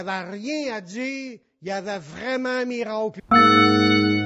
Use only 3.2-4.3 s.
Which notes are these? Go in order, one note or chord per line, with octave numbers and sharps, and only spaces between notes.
G#2 A#3 F#5 E6 A6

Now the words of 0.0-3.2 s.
avait rien à dire, il y avait vraiment un miracle